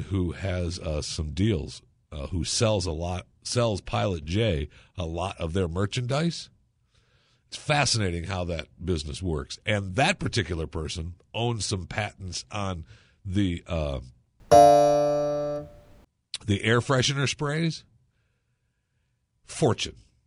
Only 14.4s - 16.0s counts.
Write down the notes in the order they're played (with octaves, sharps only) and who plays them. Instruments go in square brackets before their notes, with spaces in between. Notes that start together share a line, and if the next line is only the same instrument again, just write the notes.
[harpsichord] D3 [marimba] F5